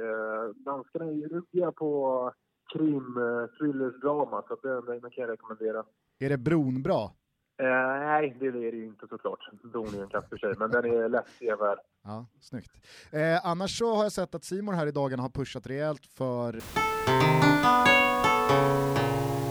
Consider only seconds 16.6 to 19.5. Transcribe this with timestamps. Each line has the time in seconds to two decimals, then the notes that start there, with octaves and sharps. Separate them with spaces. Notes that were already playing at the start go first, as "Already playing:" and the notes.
16.76 A4
17.07 C3
17.20 D#3
17.42 D4
17.63 B3
17.85 C#5
18.24 A4
18.49 C#3
18.96 A#2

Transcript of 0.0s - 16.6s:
Eh, danskarna är ju ruggiga på krim, eh, thrillersdrama, så den, den kan jag rekommendera. Är det Bron bra? Eh, nej, det är det ju inte såklart. Bron är en klass för sig, men den är lätt sevärd. Ja, snyggt. Eh, annars så har jag sett att Simon här i dagarna har pushat rejält för